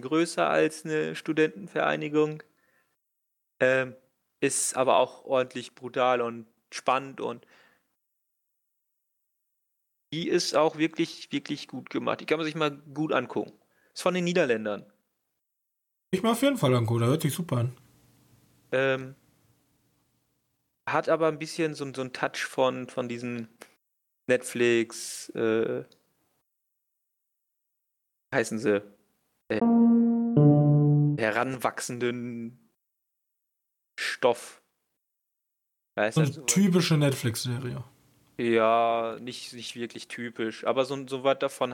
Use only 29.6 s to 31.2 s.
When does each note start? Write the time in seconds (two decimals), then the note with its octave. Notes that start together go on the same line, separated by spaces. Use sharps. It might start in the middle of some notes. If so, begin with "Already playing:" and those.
29.61 A#3
30.37 D3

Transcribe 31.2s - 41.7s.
heranwachsenden Stoff. Weißt so eine so typische Netflix-Serie. Ja, nicht, nicht wirklich typisch, aber so, so was davon